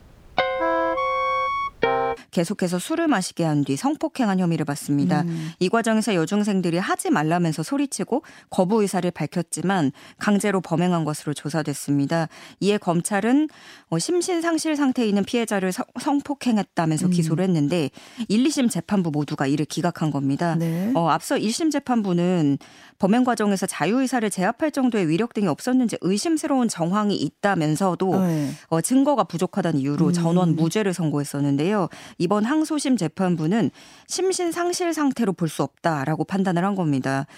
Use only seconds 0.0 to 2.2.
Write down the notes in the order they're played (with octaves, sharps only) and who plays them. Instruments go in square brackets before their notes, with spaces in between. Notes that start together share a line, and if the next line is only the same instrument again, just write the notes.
[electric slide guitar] C5 F#5
[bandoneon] E4
C#6
[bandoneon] C3 C4 [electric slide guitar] A#4